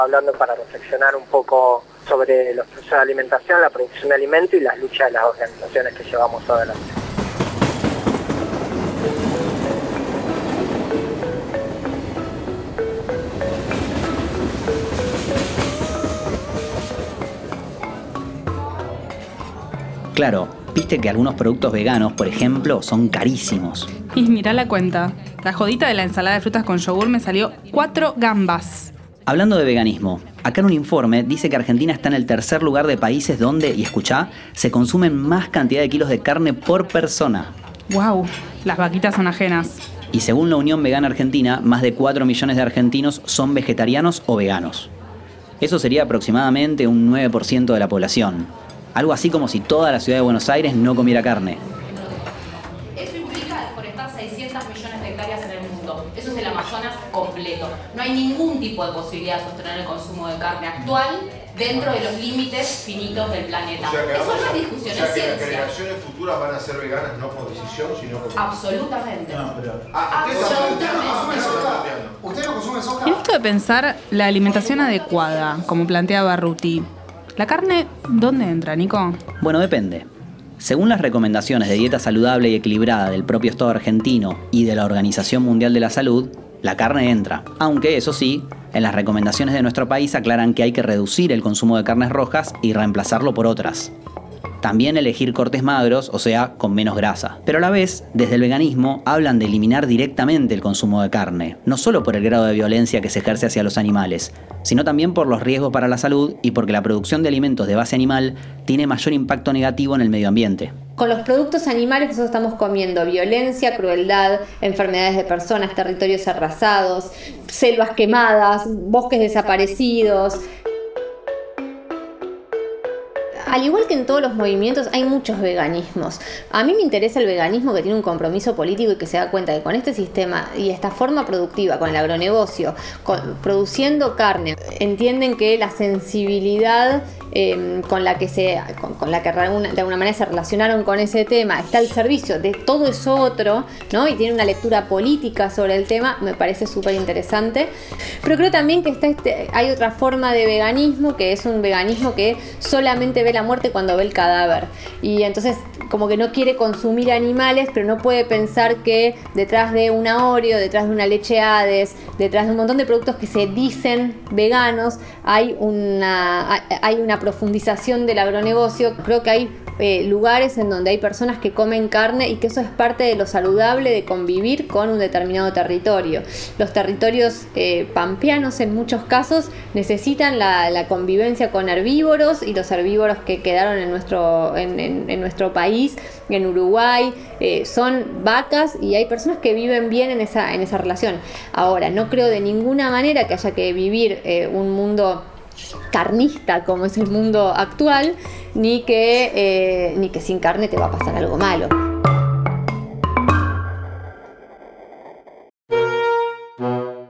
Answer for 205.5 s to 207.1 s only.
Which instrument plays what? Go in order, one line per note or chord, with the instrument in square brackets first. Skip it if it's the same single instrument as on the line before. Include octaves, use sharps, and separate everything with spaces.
[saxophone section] B2 A#4
B2